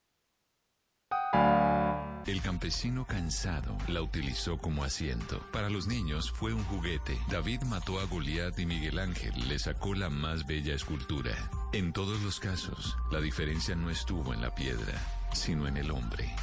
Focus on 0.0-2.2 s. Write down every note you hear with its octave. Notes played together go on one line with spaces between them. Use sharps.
F#5 G5 D#6
D2 F#3 D5 F5 G#5 B5